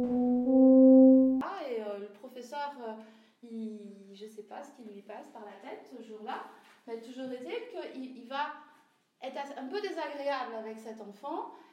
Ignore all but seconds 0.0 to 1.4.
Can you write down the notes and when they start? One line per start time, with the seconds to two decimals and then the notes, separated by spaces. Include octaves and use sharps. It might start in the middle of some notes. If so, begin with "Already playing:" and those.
Already playing: B3
0.46 C4